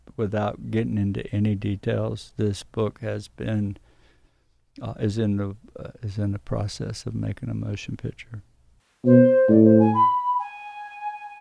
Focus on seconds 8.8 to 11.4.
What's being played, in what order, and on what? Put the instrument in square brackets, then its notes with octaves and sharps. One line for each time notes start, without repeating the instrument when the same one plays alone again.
[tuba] B2 [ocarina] C5
[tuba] A2 [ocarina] D5
[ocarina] C5
G#5
B5
G#5